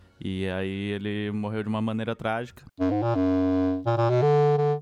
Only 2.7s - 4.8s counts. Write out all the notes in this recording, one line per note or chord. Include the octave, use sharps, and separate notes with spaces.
F#2
G#2
A#2
F#2
A#2
A#2
B2
D3
D3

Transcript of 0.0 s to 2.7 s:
E aí ele morreu de uma maneira trágica.